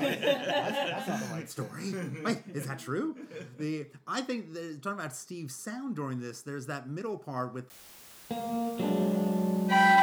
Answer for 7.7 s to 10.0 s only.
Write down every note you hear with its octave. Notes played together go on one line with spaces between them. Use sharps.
A#3
F#3 G#3 D4
G5 B5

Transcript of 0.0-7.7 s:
That's not the right story. Wait, is that true? The I think that talking about Steve's sound during this, there's that middle part with